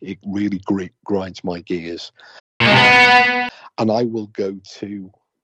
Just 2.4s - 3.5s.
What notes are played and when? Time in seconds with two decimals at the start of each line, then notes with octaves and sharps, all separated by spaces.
2.61 A#2
2.66 G#3
2.71 C3
2.76 B3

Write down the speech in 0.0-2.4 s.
It really gri- grinds my gears,